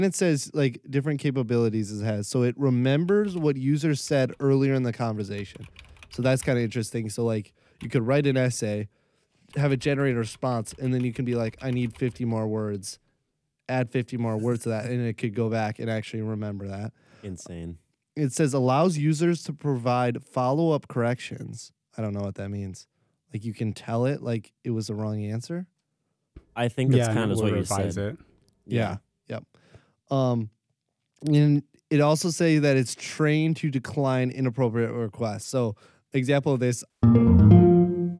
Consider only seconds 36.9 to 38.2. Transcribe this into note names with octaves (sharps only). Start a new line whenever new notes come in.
A#2
A#3
F2
G#2
F3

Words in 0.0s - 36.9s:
it says like different capabilities it has. So it remembers what users said earlier in the conversation. So that's kind of interesting. So like you could write an essay, have it generate a response, and then you can be like, I need 50 more words. Add 50 more words to that, and it could go back and actually remember that Insane. It says allows users to provide follow up corrections. I don't know what that means. Like you can tell it like it was the wrong answer. I think that's yeah, kind of what will you revise said. it. Yeah. Yep. Um, and it also say that it's trained to decline inappropriate requests. So example of this